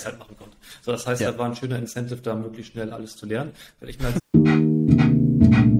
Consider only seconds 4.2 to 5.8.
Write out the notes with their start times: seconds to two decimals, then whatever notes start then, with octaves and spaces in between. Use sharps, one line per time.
4.34 D#3 A#3 D#4 G4
4.87 D2 C3 D#3 A#3
5.40 C2 A#2 A3 D4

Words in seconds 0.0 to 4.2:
ich es halt machen konnte. So, das heißt, ja. da war ein schöner Incentive, da möglichst schnell alles zu lernen, weil ich mir halt